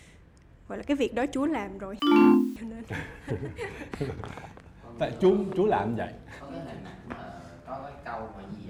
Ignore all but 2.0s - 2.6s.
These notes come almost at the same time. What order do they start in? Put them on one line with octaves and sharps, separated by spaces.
D4 F4 A3 C4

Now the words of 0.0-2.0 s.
gọi là cái việc đó Chúa làm rồi